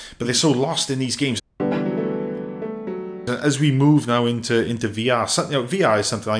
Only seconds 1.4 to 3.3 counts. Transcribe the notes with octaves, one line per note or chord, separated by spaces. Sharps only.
D3 G3 B3 D4
E3
F#3
A3
A3
F#3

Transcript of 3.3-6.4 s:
And as we move now into into VR, some, you know, VR is something I